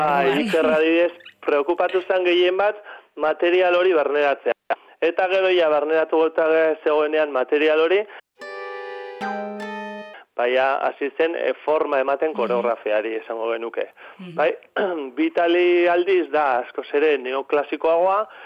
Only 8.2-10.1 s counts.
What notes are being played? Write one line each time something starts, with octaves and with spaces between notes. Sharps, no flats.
G4 G#4 B4 D5
G#3 A4 G5
A4 D#5 A5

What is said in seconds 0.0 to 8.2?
Bai, orduan. ikerra adibidez, preokupatu zen gehien bat material hori barneratzea. Eta gero ja barneratu gota zegoenean material hori,